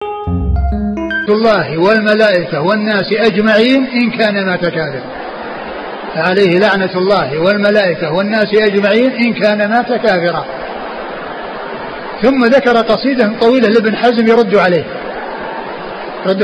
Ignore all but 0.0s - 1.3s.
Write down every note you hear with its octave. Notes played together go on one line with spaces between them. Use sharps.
G#4
F2
C2
F5
G#3
E4
G6